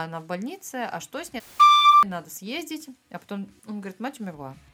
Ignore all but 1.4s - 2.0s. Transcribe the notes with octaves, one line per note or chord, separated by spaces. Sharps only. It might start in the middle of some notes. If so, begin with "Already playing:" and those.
D6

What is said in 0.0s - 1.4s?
Она в больнице, а что с ней?